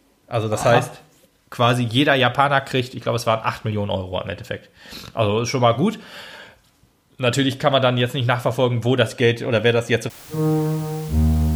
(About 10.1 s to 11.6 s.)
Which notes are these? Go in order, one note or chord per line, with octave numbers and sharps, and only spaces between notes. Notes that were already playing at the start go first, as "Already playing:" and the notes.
D#3
D#2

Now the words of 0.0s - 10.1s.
Also das Aha. heißt, quasi jeder Japaner kriegt, ich glaube, es waren 8 Millionen Euro im Endeffekt. Also ist schon mal gut. Natürlich kann man dann jetzt nicht nachverfolgen, wo das Geld oder wer das jetzt so